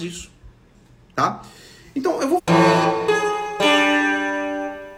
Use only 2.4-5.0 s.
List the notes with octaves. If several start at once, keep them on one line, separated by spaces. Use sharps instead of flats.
F2 A2 E3
G#4
G3 D4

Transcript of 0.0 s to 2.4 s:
disso, tá? Então, eu vou